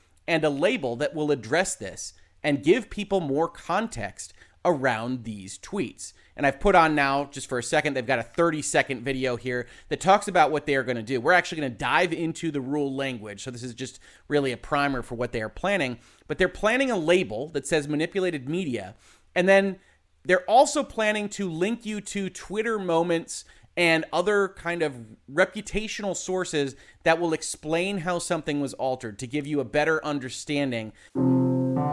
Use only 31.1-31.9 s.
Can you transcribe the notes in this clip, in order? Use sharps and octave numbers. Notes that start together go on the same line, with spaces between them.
C3 F3 C4
D3